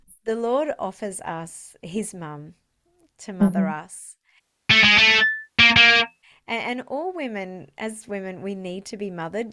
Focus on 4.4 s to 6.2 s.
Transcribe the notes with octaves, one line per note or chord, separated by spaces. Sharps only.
A3
G#3
A3
A#3
A#3